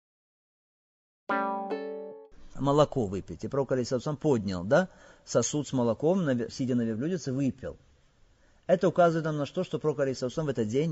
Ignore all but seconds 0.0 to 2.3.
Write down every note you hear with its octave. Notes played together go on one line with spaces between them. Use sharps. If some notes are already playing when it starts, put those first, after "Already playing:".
G3 A3 C#4
C#4 A4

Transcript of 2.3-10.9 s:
молоко выпить. И пророк Алисавсам поднял, да, сосуд с молоком, сидя на верблюдице, выпил. Это указывает нам на что, что пророк Алисавсам в этот день